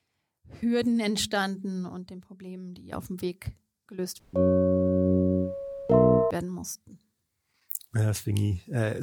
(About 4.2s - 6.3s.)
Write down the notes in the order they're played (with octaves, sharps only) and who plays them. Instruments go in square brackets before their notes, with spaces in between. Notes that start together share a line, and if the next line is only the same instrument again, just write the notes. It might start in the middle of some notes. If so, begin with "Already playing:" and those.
[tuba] F#2 [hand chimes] C#5
[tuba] B1 [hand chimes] A#4 E5 C6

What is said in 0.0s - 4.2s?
Hürden entstanden und den Problemen, die auf dem Weg gelöst